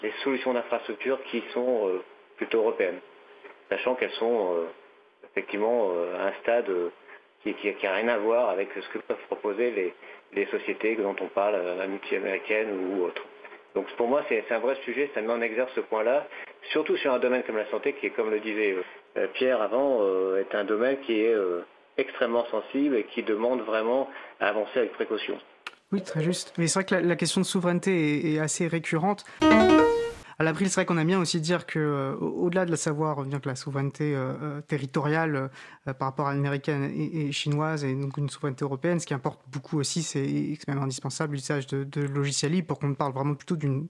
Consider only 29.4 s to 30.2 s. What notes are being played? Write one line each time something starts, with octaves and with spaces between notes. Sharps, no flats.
D#4
A3
F#4
D#4
A#4